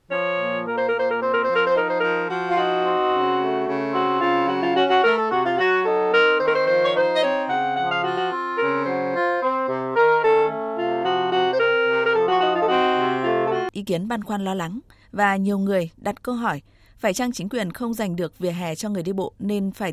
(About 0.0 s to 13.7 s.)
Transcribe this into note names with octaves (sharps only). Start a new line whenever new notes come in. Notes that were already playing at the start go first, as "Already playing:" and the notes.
F3 C#5
A#2
A#3 A#4
C5
A#2 A#4
C5
A#4
C4 C5
A#4
F3 C5
A#4
C5
D#4 A#4
C5
F3 A#4
F3 F#4
F4
D#4 F#4
C4
C#3
A3
C#3
C4 F#4
C#3 F4
F#3 F#4
F4
C#4 F#4
F#4
A3 A#4
A4
C3 F#4
F4
F#3 F#4
D#4 A4
C4 A#4
D#3 C5
A#4
C5
F3 C5
C#5
D#4 C5
D#5
C4 C#5
C#3 F#5
F3 F#5
F5
F4 F#4
F#4
C4
C#3 A#4
F#3 C5
F4
C4
C3
D#3 A#4
C#4 A4
A3
C3 F4
F3 F#4
C3 F#4
C5
C4 A#4
C3
A#4
F3 A4
F#4
D#4 F#4
F4
A4
C4 F#4
C3
A3 F4
A4
F4 F#4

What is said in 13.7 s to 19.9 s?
ý kiến băn khoăn lo lắng và nhiều người đặt câu hỏi phải chăng chính quyền không giành được vỉa hè cho người đi bộ nên phải